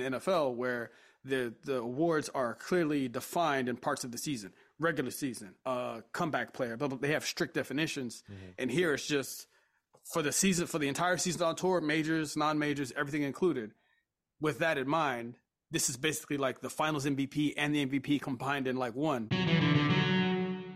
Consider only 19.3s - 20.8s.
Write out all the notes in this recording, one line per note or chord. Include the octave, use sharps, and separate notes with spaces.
F#3
E3
D3
D3
F#3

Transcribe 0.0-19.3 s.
and NFL where the the awards are clearly defined in parts of the season, regular season, uh, comeback player, but they have strict definitions. And here it's just for the season, for the entire season on tour, majors, non-majors, everything included. With that in mind, this is basically like the Finals MVP and the MVP combined in like one.